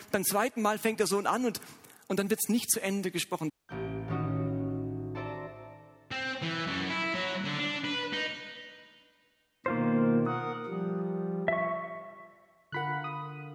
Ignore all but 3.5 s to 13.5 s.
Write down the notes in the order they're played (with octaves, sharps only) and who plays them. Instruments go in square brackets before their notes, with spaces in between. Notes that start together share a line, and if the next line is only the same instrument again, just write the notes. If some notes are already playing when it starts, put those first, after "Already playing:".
[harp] A1 A#3 G6
A2 D#3 C#4 D#4 F#4
A4 C5 D5 E5 A5 A#5
[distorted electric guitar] C4
E3
F#2
E4
F#3
D3
D4
B4
D#4
[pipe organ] B2 D#3 [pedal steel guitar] A#3 F4 C5
[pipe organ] A#4 F#5 [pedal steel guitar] D#6
[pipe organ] F3 G3
[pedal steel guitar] E5 C#6
[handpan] D3 F4 A#4 [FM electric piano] F#5 B5 F#6
[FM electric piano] D#6